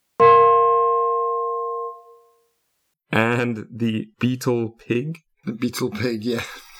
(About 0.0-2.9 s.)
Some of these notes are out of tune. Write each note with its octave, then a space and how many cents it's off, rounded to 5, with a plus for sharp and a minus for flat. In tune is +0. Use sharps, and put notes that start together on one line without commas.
A#4 +0 F5 -10 C6 +25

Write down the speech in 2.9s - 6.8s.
and the beetle pig. The beetle pig, yeah.